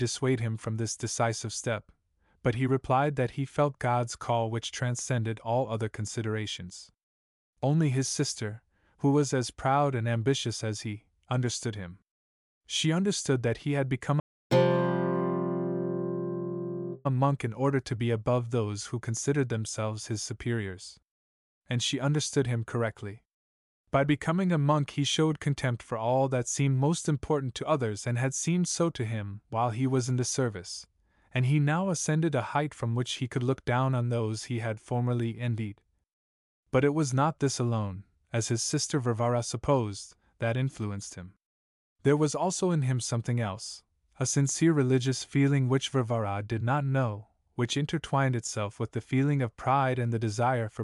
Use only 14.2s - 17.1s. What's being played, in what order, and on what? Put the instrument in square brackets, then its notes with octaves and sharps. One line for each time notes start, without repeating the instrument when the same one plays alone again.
[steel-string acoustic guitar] C3 F3 G3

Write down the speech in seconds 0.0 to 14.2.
dissuade him from this decisive step, but he replied that he felt God's call which transcended all other considerations. Only his sister, who was as proud and ambitious as he, understood him. She understood that he had become